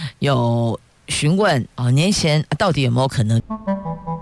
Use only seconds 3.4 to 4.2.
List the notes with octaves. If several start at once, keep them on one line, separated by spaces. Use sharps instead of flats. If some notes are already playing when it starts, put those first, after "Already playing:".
A3
G3
E3
E3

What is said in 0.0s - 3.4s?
有询问哦。年前到底有没有可能？